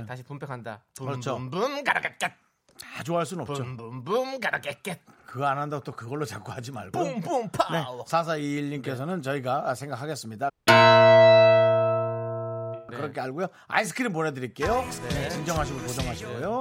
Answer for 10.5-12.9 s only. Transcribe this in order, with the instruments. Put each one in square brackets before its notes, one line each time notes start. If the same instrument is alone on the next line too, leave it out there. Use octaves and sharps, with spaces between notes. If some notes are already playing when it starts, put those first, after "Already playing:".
[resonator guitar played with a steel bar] A#2 [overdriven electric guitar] E5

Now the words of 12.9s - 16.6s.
그렇게 알고요. 아이스크림 보내드릴게요. 네, 진정하시고 고정하시고요.